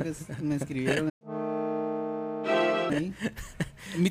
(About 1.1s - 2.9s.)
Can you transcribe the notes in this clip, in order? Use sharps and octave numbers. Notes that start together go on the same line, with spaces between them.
D#3 A3
F3 G4 E5